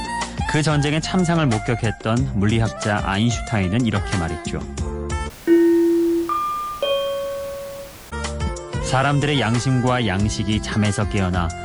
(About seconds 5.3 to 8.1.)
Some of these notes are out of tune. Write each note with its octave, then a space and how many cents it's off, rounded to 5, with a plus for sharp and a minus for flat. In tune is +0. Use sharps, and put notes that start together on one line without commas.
E4 +40
D6 +35
C#5 +5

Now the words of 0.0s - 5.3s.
그 전쟁의 참상을 목격했던 물리학자 아인슈타인은 이렇게 말했죠.